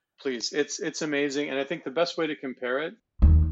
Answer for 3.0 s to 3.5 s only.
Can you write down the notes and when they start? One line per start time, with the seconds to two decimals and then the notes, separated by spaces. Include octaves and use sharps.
3.22 D#2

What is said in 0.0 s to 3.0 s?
Please, it's it's amazing, and I think the best way to compare it.